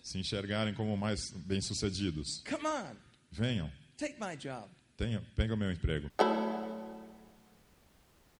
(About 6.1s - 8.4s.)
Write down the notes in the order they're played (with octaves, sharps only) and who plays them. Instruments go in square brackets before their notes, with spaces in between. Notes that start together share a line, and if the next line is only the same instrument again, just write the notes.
[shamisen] F#3 A3 E4